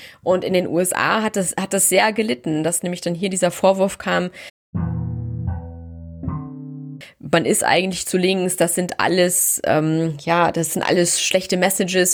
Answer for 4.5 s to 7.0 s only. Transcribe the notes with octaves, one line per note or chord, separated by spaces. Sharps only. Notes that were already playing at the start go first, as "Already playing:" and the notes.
E2 G2 A#2 E3
E2
D3 C4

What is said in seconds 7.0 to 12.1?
man ist eigentlich zu links, das sind alles, ähm, ja, das sind alles schlechte Messages